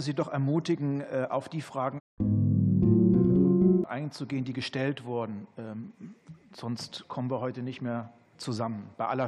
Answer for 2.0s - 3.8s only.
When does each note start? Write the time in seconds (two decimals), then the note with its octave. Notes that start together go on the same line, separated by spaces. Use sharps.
2.20 G#2 B3
2.36 D3
2.52 F#3
2.67 F#3
2.82 A2 F4
2.99 F#3
3.14 B2 F4
3.24 B2
3.30 F#3
3.35 C#3
3.45 F4
3.61 F#3 G#3